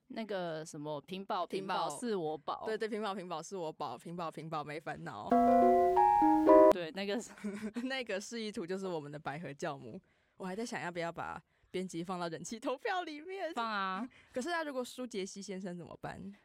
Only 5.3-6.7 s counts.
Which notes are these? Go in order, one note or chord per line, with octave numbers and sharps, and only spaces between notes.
B3 B4 F5
C5 F5
F#4
G#5 A#5
D#4
E4 G4 C5 D#5 B5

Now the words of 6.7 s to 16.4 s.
对，那个那个示意图就是我们的百合教母。我还在想要不要把编辑放到人气投票里面放啊？可是他如果输杰西先生怎么办？